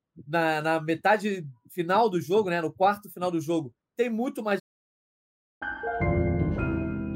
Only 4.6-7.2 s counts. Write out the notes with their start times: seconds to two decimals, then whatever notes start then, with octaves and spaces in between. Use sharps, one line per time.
5.62 G#5 A5 F#6 G6
5.83 A#4 F5
6.00 D#1 G#1 F2 D5 C6 C7
6.41 G#1
6.55 E1 C3 E4 F6 D#7